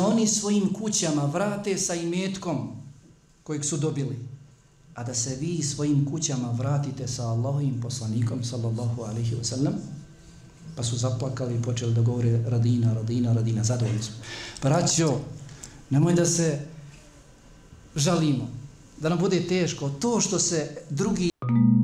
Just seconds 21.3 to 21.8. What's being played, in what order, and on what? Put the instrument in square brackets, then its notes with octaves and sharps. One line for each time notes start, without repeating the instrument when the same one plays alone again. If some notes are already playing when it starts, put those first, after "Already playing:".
[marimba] B2
A#3
G#3